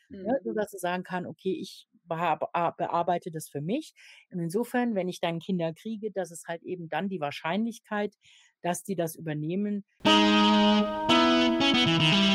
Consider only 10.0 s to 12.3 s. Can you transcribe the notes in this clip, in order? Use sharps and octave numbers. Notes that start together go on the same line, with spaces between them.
G#3 D#4
B3 E4
C#4
B3
E3
D#3
G3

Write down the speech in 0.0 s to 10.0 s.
Mhm. Ne? So dass er sagen kann, okay, ich bearbeite das für mich. Und insofern, wenn ich dann Kinder kriege, dass es halt eben dann die Wahrscheinlichkeit, dass die das übernehmen,